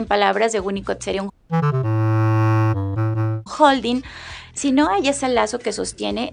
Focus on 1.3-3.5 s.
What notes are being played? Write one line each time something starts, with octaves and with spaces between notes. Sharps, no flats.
E3
D3
C3
A2
G2
A2
A2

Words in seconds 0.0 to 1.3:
palabras de Winnicott sería un